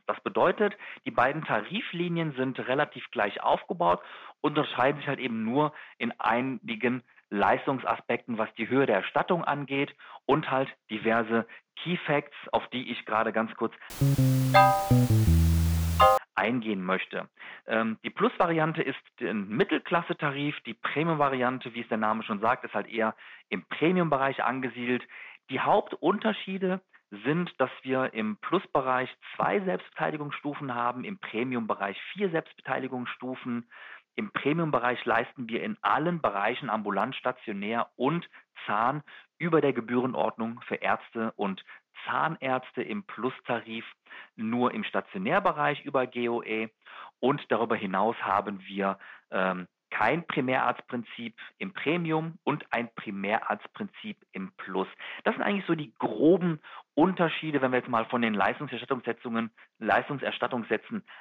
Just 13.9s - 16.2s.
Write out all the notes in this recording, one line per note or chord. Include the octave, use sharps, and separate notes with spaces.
C#3
C3
D5 G5 B5 D#6 G6
B2
A2
E2
C5 D#5 G5 C6 D#6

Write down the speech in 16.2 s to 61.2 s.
eingehen möchte. Ähm, die Plus-Variante ist ein Mittelklasse-Tarif, die Premium-Variante, wie es der Name schon sagt, ist halt eher im Premium-Bereich angesiedelt. Die Hauptunterschiede sind, dass wir im Plus-Bereich zwei Selbstbeteiligungsstufen haben, im Premium-Bereich vier Selbstbeteiligungsstufen. Im Premium-Bereich leisten wir in allen Bereichen ambulant, stationär und Zahn über der Gebührenordnung für Ärzte und Zahnärzte im Plus-Tarif nur im Stationärbereich über GOE und darüber hinaus haben wir ähm, kein Primärarztprinzip im Premium und ein Primärarztprinzip im Plus. Das sind eigentlich so die groben Unterschiede, wenn wir jetzt mal von den Leistungserstattungssetzungen, Leistungserstattungssätzen